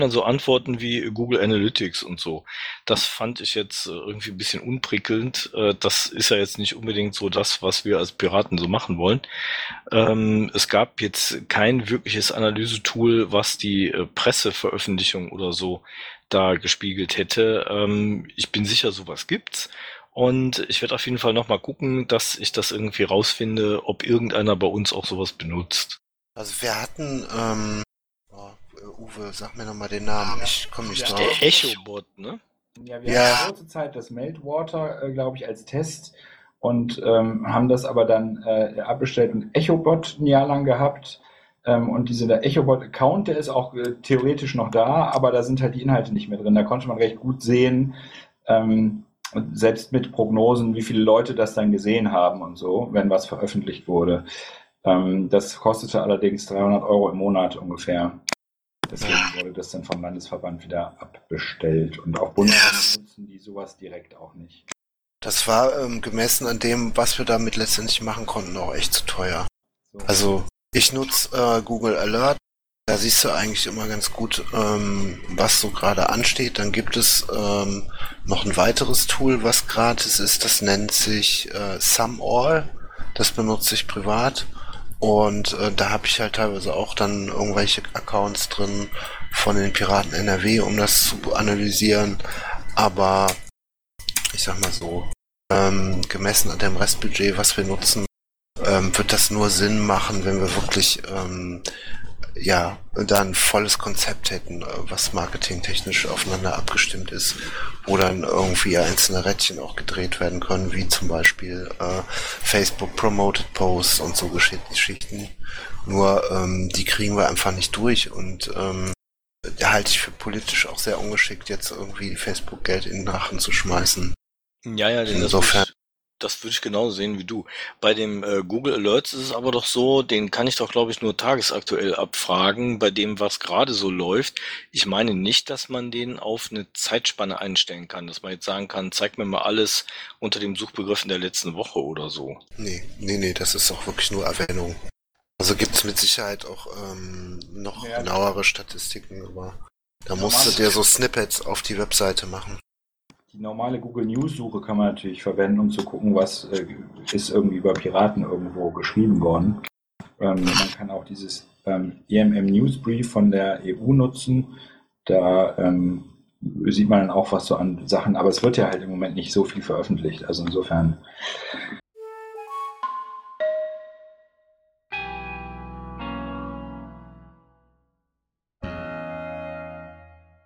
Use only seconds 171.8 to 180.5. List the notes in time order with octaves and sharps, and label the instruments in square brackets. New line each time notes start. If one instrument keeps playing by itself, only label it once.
[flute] A4
G#5
C#6
[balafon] C6
D#5
[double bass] B1 E3 [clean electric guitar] G4 G#5
[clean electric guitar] A#3 C#4
[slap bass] E2 [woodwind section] C#4 D#5 F5